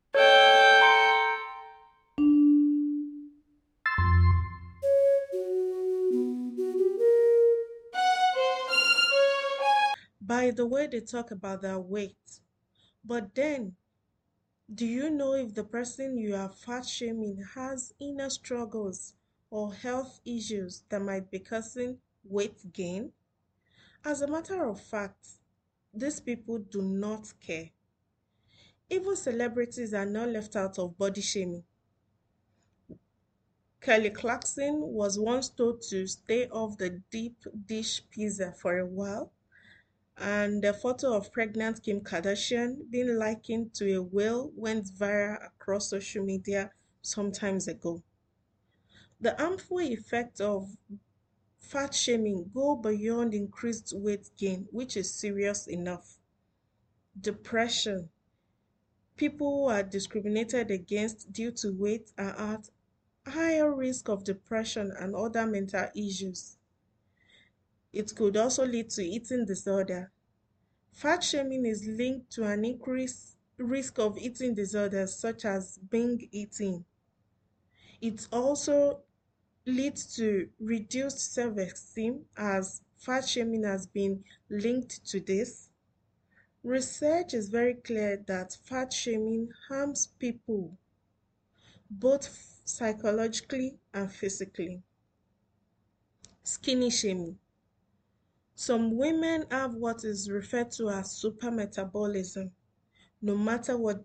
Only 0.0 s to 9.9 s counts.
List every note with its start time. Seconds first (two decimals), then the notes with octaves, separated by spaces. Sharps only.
0.15 A4 C#5 D#5 G5
0.81 A#5 C6 C#7
2.18 D4
3.86 C6 E6 A6
3.98 F2 C6
4.83 C#5
5.33 F#4
6.12 B3
6.57 F#4
6.78 G4
6.98 A#4
7.95 F#5
8.35 C5
8.70 F6
9.10 C#5
9.61 G#5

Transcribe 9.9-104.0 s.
by the way they talk about their weight. But then, do you know if the person you are fat shaming has inner struggles or health issues that might be causing weight gain? As a matter of fact, these people do not care. Even celebrities are not left out of body shaming. Kelly Clarkson was once told to stay off the deep dish pizza for a while, and the photo of pregnant Kim Kardashian being likened to a whale went viral across social media some times ago. The harmful effect of fat shaming go beyond increased weight gain, which is serious enough. Depression. People who are discriminated against due to weight are at higher risk of depression and other mental issues. It could also lead to eating disorder. Fat shaming is linked to an increased risk of eating disorders such as binge eating. It also leads to reduced self-esteem as fat shaming has been linked to this. Research is very clear that fat shaming harms people both psychologically and physically. Skinny shaming. Some women have what is referred to as super metabolism. No matter what